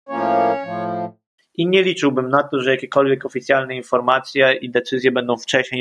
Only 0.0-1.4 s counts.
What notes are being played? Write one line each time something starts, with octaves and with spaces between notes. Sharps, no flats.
A2 F3 A#3 C#4 C#5
A2 F3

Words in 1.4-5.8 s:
i nie liczyłbym na to, że jakiekolwiek oficjalne informacje i decyzje będą wcześniej